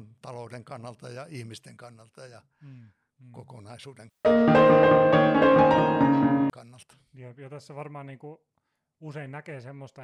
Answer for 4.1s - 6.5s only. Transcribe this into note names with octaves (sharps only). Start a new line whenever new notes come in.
A#3 D#5
D#3
C5
D#3
C5
D#3
D#3 C#5
C#4
C5
D#3 G#5
A#5
D#3
C#3 A#5
C#3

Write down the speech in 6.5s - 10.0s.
kannalta. Ja, ja tässä varmaan niin kuin usein näkee semmoista,